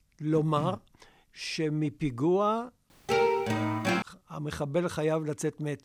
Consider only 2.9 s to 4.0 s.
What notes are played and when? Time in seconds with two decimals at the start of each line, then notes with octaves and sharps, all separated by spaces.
3.09 G4 A4 A#4
3.46 A2 D#4
3.85 F#3 C4 F4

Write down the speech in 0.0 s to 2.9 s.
לומר שמפיגוע